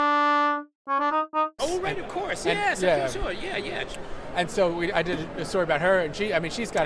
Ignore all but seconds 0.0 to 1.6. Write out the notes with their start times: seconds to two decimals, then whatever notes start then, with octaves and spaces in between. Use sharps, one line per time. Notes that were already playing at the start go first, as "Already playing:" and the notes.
Already playing: D4
0.88 C#4
1.00 D4
1.11 D#4
1.34 D#4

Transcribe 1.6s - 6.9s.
Oh, right, And- of course. and- yes, yeah. sure. Yeah, yeah. And so we, I did a story about her, and she, I mean, she's got